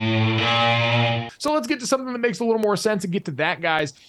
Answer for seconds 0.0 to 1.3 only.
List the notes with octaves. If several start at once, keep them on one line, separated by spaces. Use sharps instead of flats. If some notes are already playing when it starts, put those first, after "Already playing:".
Already playing: A2
A#2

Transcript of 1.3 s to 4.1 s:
So let's get to something that makes a little more sense and get to that, guys.